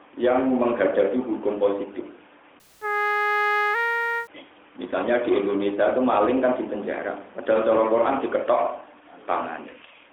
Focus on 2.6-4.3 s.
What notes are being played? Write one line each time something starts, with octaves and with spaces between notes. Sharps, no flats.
G#4
A#4